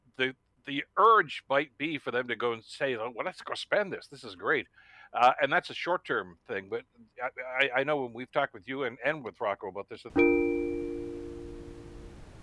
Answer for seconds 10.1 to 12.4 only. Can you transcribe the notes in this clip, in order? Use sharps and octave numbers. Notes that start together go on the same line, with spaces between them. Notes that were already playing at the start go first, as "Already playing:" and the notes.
D4 F4 A#4 D7